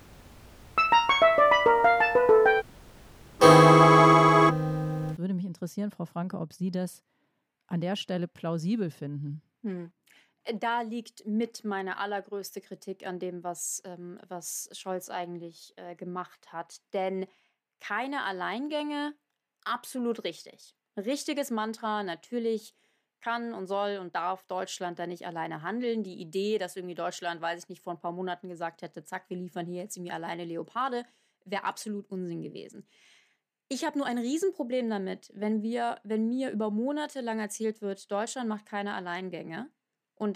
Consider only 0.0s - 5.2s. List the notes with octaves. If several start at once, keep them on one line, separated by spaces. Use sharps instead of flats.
E6
A#5
C#6
E5
D5
B5
A#4
F5
A5
B4
A4
G5
D#3 B3 C4 E4 G#4 C#6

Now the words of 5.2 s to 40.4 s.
würde mich interessieren, Frau Franke, ob Sie das an der Stelle plausibel finden. Hm. Da liegt mit meine allergrößte Kritik an dem, was, ähm, was Scholz eigentlich äh, gemacht hat. Denn keine Alleingänge, absolut richtig richtiges Mantra. Natürlich kann und soll und darf Deutschland da nicht alleine handeln. Die Idee, dass irgendwie Deutschland, weiß ich nicht, vor ein paar Monaten gesagt hätte, zack, wir liefern hier jetzt irgendwie alleine Leoparde, wäre absolut Unsinn gewesen. Ich habe nur ein Riesenproblem damit, wenn wir, wenn mir über Monate lang erzählt wird, Deutschland macht keine Alleingänge und